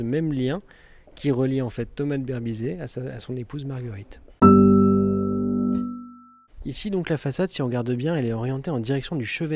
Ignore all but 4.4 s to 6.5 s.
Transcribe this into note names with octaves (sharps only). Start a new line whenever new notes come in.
G1 G3 E6